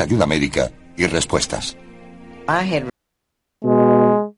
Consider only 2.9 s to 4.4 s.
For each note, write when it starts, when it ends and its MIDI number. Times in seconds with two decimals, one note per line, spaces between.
3.64 4.12 47
3.64 4.26 56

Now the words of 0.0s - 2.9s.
ayuda médica y respuestas.